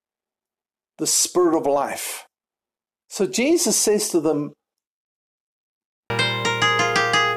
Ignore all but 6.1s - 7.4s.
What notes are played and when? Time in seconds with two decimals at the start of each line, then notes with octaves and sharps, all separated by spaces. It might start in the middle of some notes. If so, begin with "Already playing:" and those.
Already playing: A#2 G3 A#4
6.19 C5
6.45 A#4
6.62 G#4
6.79 F4
6.96 G4
7.13 G#4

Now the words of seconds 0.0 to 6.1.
the spirit of life. So Jesus says to them,